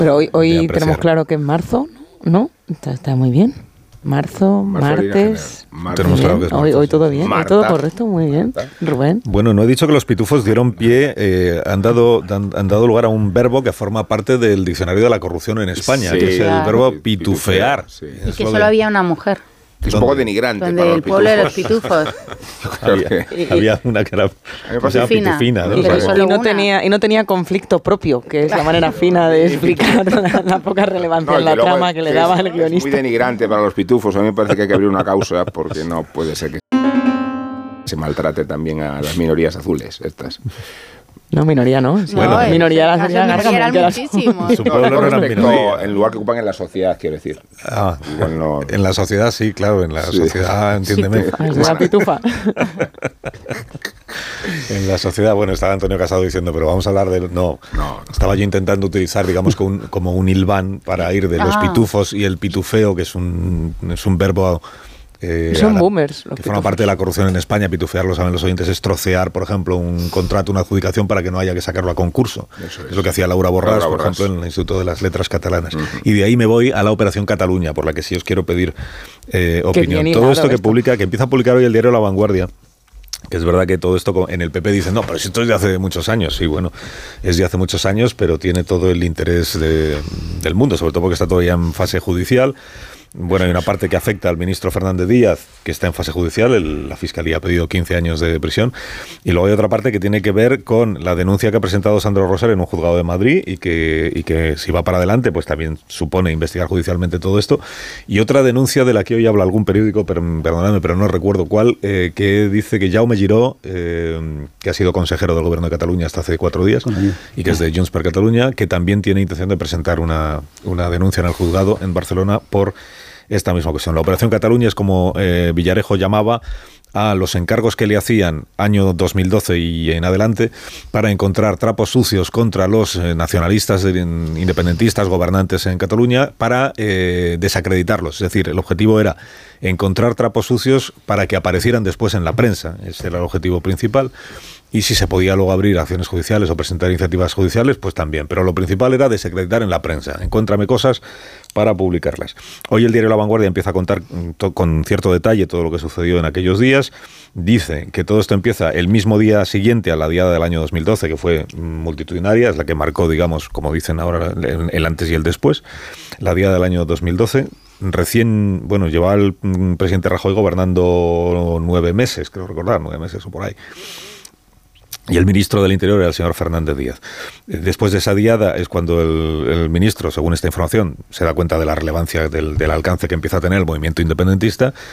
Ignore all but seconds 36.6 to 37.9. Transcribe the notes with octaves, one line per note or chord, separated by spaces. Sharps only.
C4
C#4
C4
C4